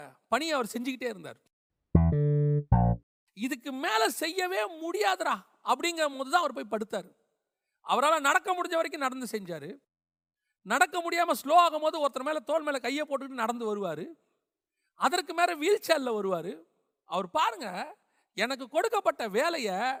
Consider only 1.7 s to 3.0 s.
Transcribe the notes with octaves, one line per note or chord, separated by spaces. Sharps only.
E2
D3
A#1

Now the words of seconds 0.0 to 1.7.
பணியை அவர் செஞ்சுக்கிட்டே இருந்தார்.